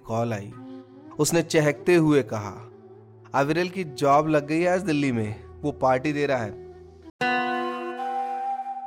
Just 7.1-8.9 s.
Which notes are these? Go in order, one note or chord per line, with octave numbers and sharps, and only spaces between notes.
B3 F4
G5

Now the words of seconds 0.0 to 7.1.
कॉल आई। उसने चहकते हुए कहा, अविरल की जॉब लग गई है आज दिल्ली में। वो पार्टी दे रहा है।